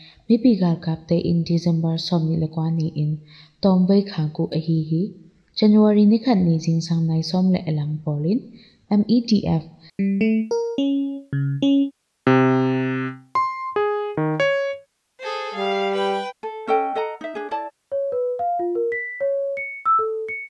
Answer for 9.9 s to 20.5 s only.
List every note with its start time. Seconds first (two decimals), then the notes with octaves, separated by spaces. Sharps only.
9.99 G3
10.21 A3
10.51 A#4
10.78 C#4
11.33 C#3
11.62 C#4
12.27 C3
13.35 C6
13.76 G#4
14.17 D#3
14.40 C#5
15.20 G#4 A4 C5
15.54 G3 F5
15.93 B4 G5
16.43 A4
16.67 C#4 A4 D#5 G5
16.95 A4 D#5 F#5 A#5
17.21 D#4 E5
17.35 D4 G#4
17.51 E4 D5 A5
17.92 C#5
18.12 B4
18.39 F5
18.59 F4
18.75 A#4
18.92 B6
19.21 C#5
19.57 C#7
19.86 E6
19.99 A4
20.29 C#7